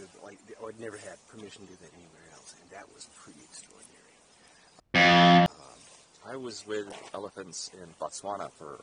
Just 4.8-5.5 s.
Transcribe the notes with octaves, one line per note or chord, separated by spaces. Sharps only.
F2